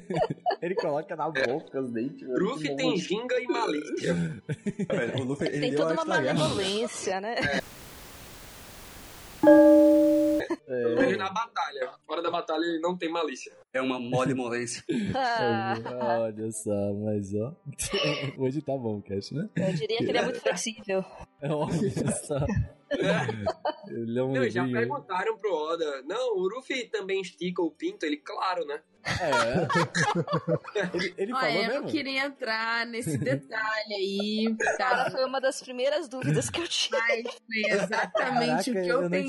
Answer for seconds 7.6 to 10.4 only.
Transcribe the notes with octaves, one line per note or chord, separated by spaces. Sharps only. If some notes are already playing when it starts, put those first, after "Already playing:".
D#4 D5